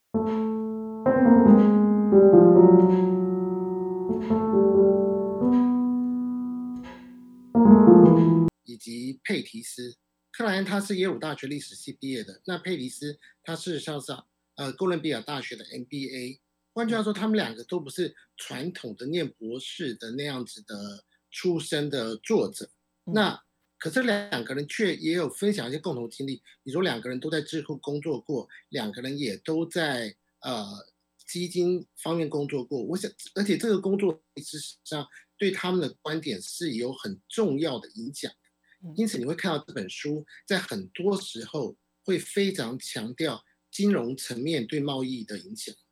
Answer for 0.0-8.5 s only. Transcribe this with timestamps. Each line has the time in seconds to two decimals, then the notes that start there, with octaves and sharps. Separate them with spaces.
0.14 A3
1.06 C4
1.16 B3
1.25 A#3
1.36 A3
1.46 G#3
2.12 G3
2.33 F3
2.56 F#3
4.09 A3
4.30 A3
4.53 G3
4.74 G3
5.41 B3
7.55 A#3
7.65 G#3
7.71 A3
7.87 F3
8.03 E3